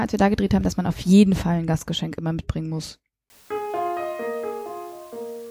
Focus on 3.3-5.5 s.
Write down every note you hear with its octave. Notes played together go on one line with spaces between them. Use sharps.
G#4
F4
D#5
A#3
G#4
F4
D#5
A#3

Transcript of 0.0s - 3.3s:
als wir da gedreht haben, dass man auf jeden Fall ein Gastgeschenk immer mitbringen muss.